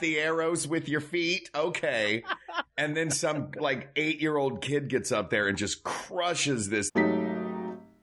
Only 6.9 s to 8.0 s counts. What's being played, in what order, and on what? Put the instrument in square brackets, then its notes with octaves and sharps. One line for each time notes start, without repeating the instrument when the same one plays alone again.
[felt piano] G#1 F#3 A3 D#4 G4 B6